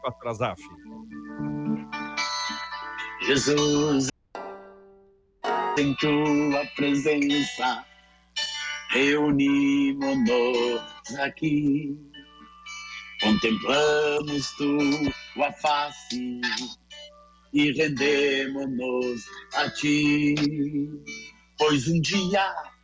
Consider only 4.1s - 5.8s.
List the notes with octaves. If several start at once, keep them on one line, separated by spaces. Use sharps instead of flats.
G3
F#3 A#3 F#4 G#4 A#5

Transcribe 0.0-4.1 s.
pastor Azaf. Jesus,